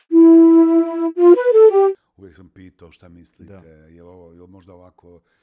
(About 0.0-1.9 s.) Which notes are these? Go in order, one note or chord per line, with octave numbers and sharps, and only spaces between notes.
E4
F4
B4
A4
G4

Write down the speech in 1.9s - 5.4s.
uvijek sam pitao šta mislite, je li ovo, je li možda ovako,